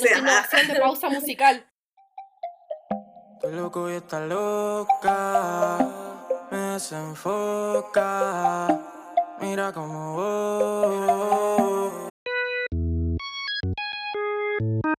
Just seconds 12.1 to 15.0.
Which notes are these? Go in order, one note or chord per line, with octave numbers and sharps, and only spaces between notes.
B4
E2
C#6
G#6
F#2
G#5
G#5
G#4
A2
D#4